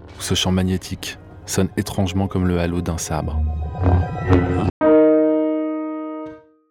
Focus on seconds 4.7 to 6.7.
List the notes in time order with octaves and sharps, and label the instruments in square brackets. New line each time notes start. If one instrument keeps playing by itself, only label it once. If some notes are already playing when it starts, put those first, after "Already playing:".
[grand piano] D#4 A#4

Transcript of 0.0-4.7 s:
où ce champ magnétique sonne étrangement comme le halo d'un sabre.